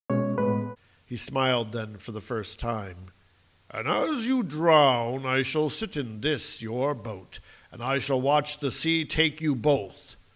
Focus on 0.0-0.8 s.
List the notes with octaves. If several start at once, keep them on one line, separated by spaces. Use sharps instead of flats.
B2 G#3 C#4 C#5
A2 G#3 B3 B4